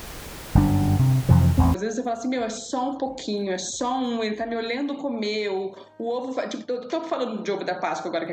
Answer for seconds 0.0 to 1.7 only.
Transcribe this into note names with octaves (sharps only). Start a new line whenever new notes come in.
G1 F#2 G3 D4
C3
F2 C3 E3 F3
A1 E2 C4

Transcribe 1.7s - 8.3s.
Às vezes você fala assim, meu, é só um pouquinho, é só um, ele tá me olhando comer, o, o ovo, tipo, tô, falando de ovo da Páscoa agora que